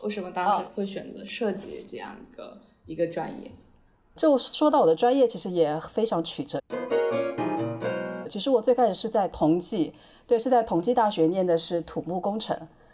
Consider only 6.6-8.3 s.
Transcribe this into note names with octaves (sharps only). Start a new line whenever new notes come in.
D#2 F3 B3 C5
F#4 G#4 A#4 C#5 D#5 F5
C#4 D4 F4 C#5 D5
E3 F3 G3 D#4 G#4
A#2 C#3
B2 F#3 G#3 C5 F5